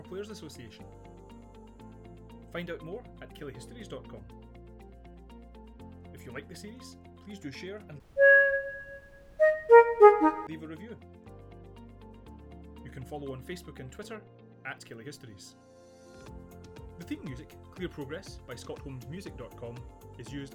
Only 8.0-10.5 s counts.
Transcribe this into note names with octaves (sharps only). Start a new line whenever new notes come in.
C#5
D#5
A#4
G#4
D#4